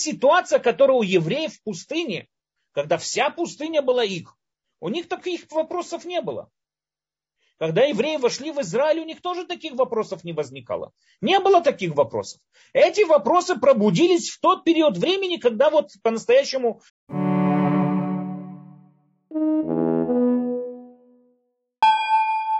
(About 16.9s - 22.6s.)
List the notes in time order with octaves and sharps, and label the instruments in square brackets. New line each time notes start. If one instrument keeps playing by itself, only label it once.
[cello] D3 F#3
[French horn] D#4
E2
B3
[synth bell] A5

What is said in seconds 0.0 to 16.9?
ситуация, которая у евреев в пустыне, когда вся пустыня была их. У них таких вопросов не было. Когда евреи вошли в Израиль, у них тоже таких вопросов не возникало. Не было таких вопросов. Эти вопросы пробудились в тот период времени, когда вот по-настоящему